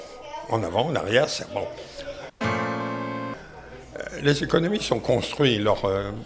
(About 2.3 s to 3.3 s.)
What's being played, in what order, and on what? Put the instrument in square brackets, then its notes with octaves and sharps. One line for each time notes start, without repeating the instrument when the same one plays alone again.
[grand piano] A#2 F3 A3 C#4 [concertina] C5
[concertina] C5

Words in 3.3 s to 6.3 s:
Euh, les économistes ont construit leur, euh,